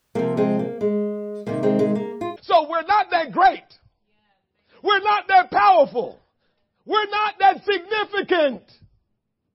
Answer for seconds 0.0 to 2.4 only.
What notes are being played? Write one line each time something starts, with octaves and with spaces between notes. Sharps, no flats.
C3 F3 A#3
G#3 C4
A#3
G#3
C3 D#3 A#3
G#3 C4
G#3
A#3
F4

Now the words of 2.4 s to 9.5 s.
So we're not that great. We're not that powerful. We're not that significant.